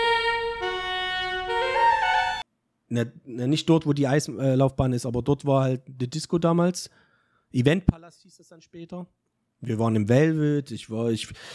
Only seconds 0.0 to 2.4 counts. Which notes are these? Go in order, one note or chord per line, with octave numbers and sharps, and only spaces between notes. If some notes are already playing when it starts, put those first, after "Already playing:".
Already playing: A#4
F#4
A#4
C5
A#5
A5
F#5
A5